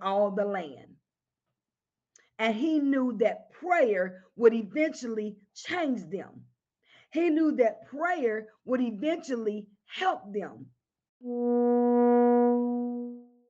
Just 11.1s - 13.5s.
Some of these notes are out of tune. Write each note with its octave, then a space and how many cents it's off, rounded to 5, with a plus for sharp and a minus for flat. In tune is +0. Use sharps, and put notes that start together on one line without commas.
B3 -35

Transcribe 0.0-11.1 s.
all the land. And he knew that prayer would eventually change them. He knew that prayer would eventually help them.